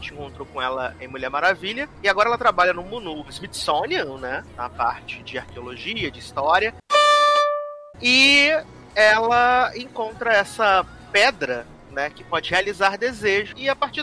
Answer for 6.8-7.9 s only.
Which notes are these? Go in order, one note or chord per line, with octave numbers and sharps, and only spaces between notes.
D5